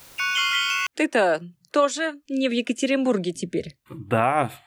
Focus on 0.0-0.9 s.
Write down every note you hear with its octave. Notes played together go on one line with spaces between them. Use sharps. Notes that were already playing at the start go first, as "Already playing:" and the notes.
C#6 F#6 C#7 D#7 F7
C#6 F6 C7 F#7 G7
F6 B6 G7
E7